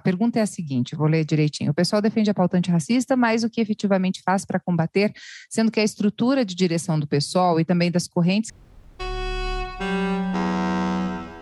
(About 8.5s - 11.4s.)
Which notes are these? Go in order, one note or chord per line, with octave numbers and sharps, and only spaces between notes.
D1 F#4
F#3 G3
E2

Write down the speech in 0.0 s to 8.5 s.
a, pergunta é a seguinte: vou ler direitinho. O pessoal defende a pauta antirracista, mas o que efetivamente faz para combater, sendo que a estrutura de direção do pessoal e também das correntes